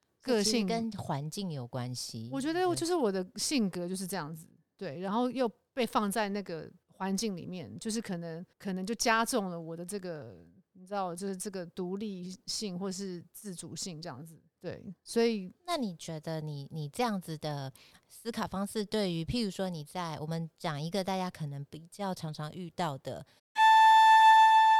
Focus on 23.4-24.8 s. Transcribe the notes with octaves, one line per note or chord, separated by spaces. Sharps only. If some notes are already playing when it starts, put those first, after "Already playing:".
A5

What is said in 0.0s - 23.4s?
个性，跟环境有关系。我觉得我就是我的性格就是这样子。对，然后又被放在那个环境里面，就是可能可能就加重了我的这个，你知道，就是这个独立性或是自主性这样子。对，所以那你觉得你你这样子的思考方式，对于譬如说你在我们讲一个大家可能比较常常遇到的，